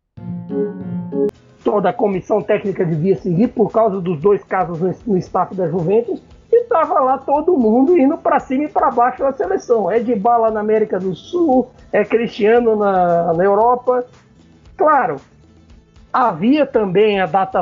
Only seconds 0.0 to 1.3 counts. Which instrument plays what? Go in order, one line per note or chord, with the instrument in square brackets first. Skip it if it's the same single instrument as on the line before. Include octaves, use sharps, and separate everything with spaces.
[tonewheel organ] A#2 [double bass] F3
[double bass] F#3 [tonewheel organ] G#3 C#4 G#4
[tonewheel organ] A#2 [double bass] F3
[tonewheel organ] G#3 C#4 G#4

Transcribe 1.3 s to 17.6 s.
toda a comissão técnica devia seguir por causa dos dois casos no, no staff da Juventus e tava lá todo mundo indo para cima e para baixo da seleção. É de bala na América do Sul, é Cristiano na, na Europa. Claro, havia também a data